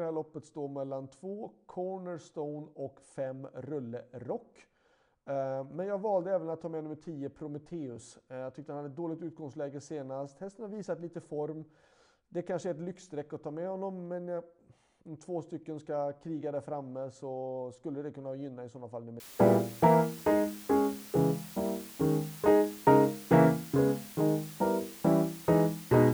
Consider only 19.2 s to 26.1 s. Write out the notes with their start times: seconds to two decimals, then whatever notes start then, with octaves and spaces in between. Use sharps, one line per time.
19.39 A#2 G3 B3 E4 G#4
19.82 E3 A#3 E4 A#4
20.26 G#3 D#4 G#4
20.69 G#3 C#4 G#4
21.14 C#3 E3 G#3
21.56 G3 A#3 E4
21.99 D#3 G#3 C#4
22.44 G#3 D#4 G#4
22.87 C#3 G#3 D#4 A#4
23.31 C#3 E3 A#3 C#4 E4
23.73 C#3 G#3 B3
24.17 D#3 G#3 D#4
24.60 G3 B3 E4 G4 A#4
25.04 E3 G3 C#4 E4
25.48 E3 G#3 D#4
25.91 B2 G#3 D#4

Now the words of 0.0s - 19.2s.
det här loppet stå mellan 2 Cornerstone och 5 Rulle Rock. Ehm, men jag valde även att ta med nummer 10 Prometheus. Ehm, jag tyckte han hade ett dåligt utgångsläge senast. Hästen har visat lite form. Det kanske är ett lyxstreck att ta med honom, men om två stycken ska kriga där framme så skulle det kunna gynna i sådana fall nummer